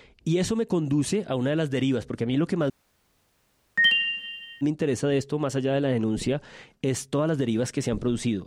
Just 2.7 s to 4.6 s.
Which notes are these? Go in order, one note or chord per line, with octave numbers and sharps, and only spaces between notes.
A#6
G7
F7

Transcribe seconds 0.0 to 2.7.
Y eso me conduce a una de las derivas, porque a mí lo que más